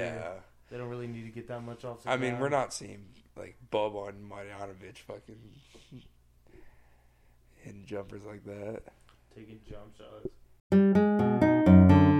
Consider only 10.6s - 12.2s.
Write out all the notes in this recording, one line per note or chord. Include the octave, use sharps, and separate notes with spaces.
G3
G#3
B2
D#4
F#2
D3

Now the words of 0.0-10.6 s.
Yeah. They don't really need to get that much off. The I mean, we're not seeing like Boban Marjanovic fucking hitting jumpers like that. taking jump shots.